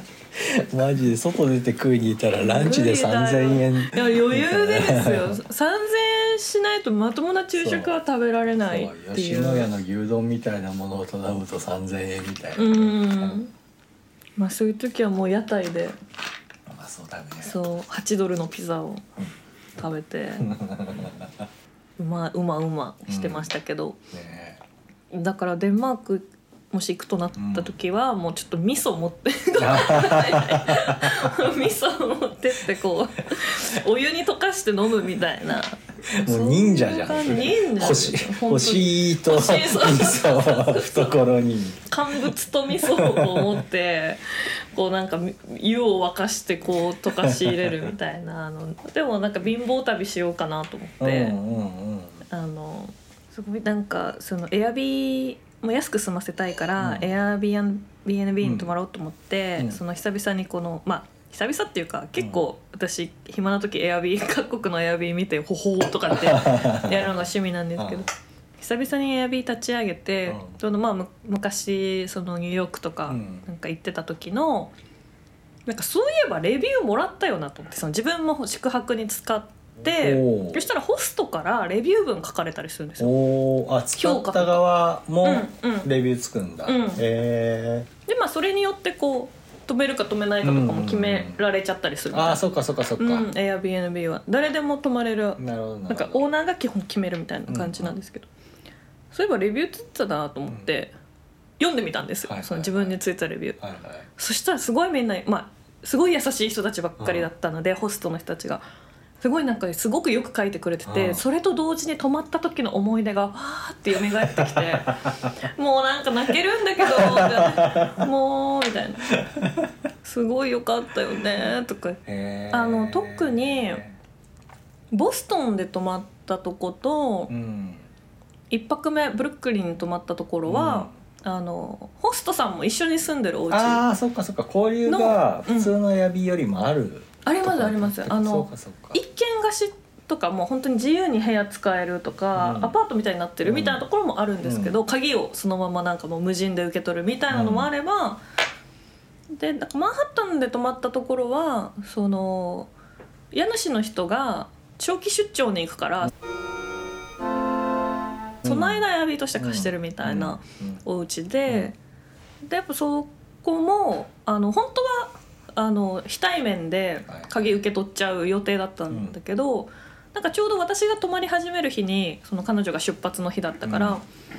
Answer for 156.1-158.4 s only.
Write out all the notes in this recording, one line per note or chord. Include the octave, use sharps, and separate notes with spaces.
G2 F#3 F4 A#4 D#6
D2 B2 A3 C4 F4 C5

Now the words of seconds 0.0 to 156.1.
たマジで外出て食いに行ったらランチで3,000円。いや余裕でですよ。3000円しないとまともな昼食は食べられないっていう。吉野家の牛丼みたいなものを頼むと3,000円みたいな。うん。まあそういう時はもう屋台でまあそうだね。そう8ドルのピザを 食べてうまうまうましてましたけど、ねだからデンマークもし行くとなった時は、もうちょっと味噌持って 味噌持ってってこうお湯に溶かして飲むみたいなもう忍者じゃん。忍者星星と味噌懐に。乾物と味噌をこう持ってこうなんか湯を沸かしてこう溶かし入れるみたいなあのでもなんか貧乏旅しようかなと思って、うんうんうん。あの すごいなんかそのエアビーも安く済ませたいから、うんエアビー BNB に泊まろうと思って、うんその久々にこのまあ久々っていうか結構私暇な時エアビー各国のエアビー見てほほーとかって やるのが趣味なんですけどうん。久々にエアビー立ち上げて、うん。ちょうどまあむ昔そのニューヨークとかうん。なんか行ってた時の、なんかそういえばレビューもらったよなと思ってその自分も宿泊に使ってそしたらホストからレビュー文書かれたりするんですよ。おー。あ使った側もうんうん。レビューつくんだ、うん。へえでまあそれによってこう止めるか止めないかとかも決められちゃったりするみたいな。ああそっかそっかそっか、うん Airbnb は。誰でも泊まれる。なるほどななんかオーナーが基本決めるみたいな感じなんですけど、そういえばレビューつってたなと思って、読んでみたんですよ、はいはいはい。その自分についたレビュー、はいはい。そしたらすごいみんなまあすごい優しい人たちばっかりだったので、ホストの人たちがすごいなんかすごくよく書いてくれてて、うん。それと同時に泊まった時の思い出がわーって蘇ってきてもうなんか泣けるんだけど もうみたいな。すごいよかったよねとか。あの特にボストンで泊まったとことうん。一泊目ブルックリンに泊まったところは、あのホストさんも一緒に住んでるお家。あそっかそっか。交流が普通のエアビーよりもある、りますあります。あの一軒貸しとかもう本当に自由に部屋使えるとか、うん。アパートみたいになってるみたいなところもあるんですけど、鍵をそのままなんかもう無人で受け取るみたいなのもあれば、でなんかマンハッタンで泊まったところはその家主の人が長期出張に行くから、うん。